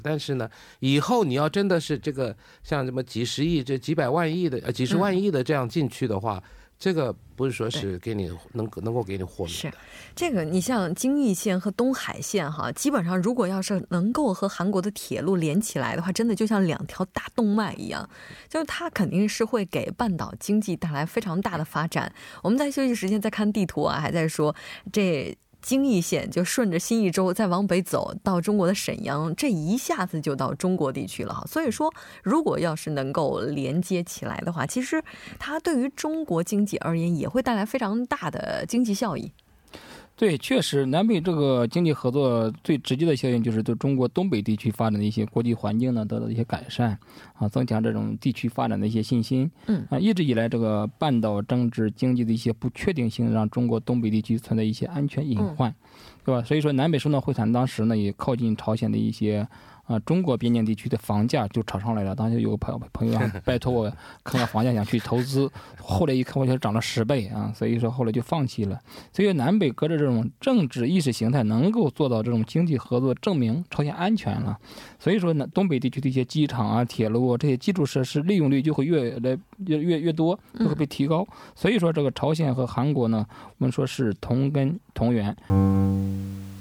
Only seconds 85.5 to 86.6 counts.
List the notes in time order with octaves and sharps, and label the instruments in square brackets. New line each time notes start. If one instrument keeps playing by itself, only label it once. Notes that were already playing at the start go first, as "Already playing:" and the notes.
Already playing: [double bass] G2